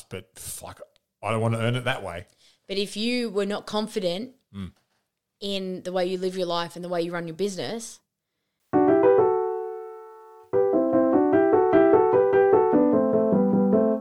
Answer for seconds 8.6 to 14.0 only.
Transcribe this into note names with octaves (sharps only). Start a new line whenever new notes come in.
D4 F#4
E4 G4
G4 B4
F#4 A4
G4 B4
C4 E4
C4 E4
D4 F#4
E4 G4
F#4 A4
E4 G4
F#4 A4
G4 B4
G4 B4
F#4 A4
B3 D4
A3 C4
A3 C4
G3 B3
G3 B3
A3 C4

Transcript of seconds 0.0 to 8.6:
but fuck, I don't want to earn it that way. But if you were not confident mm. in the way you live your life and the way you run your business,